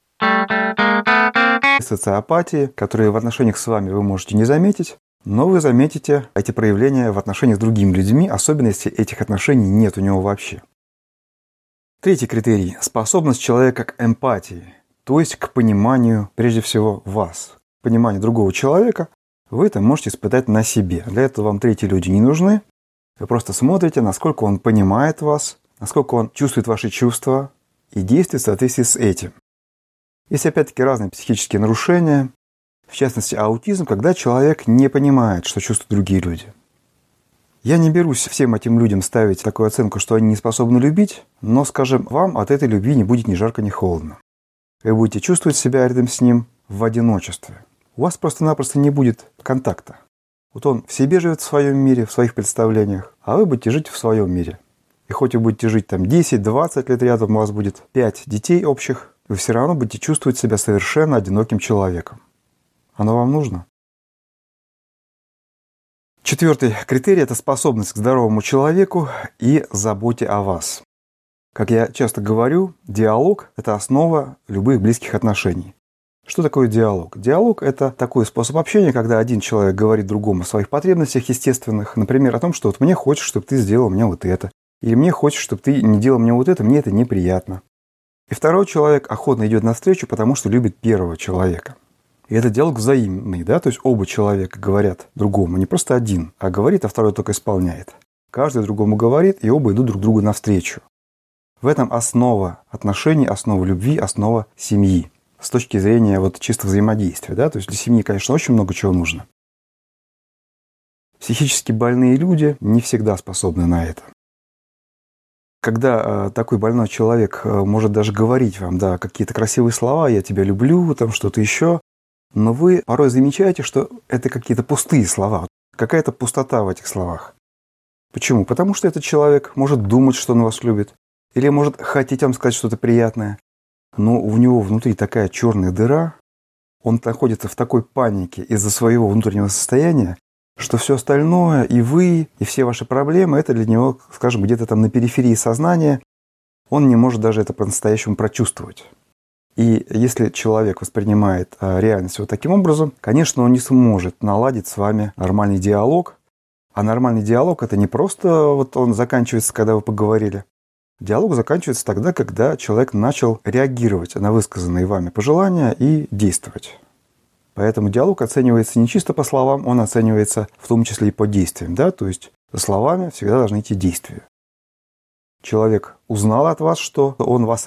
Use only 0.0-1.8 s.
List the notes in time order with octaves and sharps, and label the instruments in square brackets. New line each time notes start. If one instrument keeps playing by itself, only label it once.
[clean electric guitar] G3 A3
G3 A3
G#3 A#3
A3 B3
A#3 C4
C#4